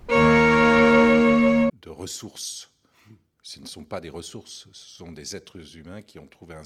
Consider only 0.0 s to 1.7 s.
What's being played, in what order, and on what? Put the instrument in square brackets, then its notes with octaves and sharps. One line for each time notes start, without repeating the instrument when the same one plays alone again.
[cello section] D#2 A#3 C#5 [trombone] A#4